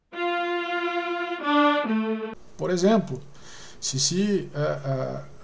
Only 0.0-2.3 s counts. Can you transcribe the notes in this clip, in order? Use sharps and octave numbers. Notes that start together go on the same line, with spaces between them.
F4
D4
A3